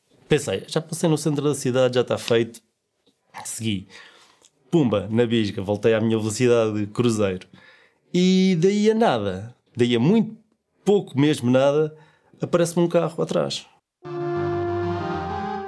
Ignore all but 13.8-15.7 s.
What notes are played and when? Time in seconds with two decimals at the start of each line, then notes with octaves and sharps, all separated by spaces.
14.05 D3 F4
14.20 D3
14.36 G2
14.52 G2
14.67 G2
14.83 F3
14.98 D#3 G4
15.14 F2
15.29 G#3